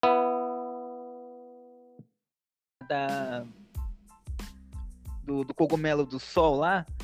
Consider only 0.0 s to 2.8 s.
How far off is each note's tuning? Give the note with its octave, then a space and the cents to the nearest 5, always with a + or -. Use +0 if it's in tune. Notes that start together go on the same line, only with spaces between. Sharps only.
B3 +0 E4 +20